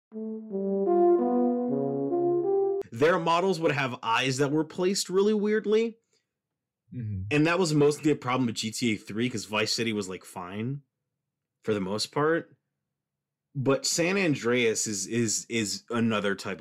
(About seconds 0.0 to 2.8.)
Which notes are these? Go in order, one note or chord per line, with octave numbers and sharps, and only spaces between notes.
A3
G3
F4
B3
C#3
F4
G4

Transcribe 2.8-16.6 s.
their models would have eyes that were placed really weirdly, Mhm. and that was mostly a problem with GTA 3 because Vice City was like fine for the most part. But San Andreas is is is another type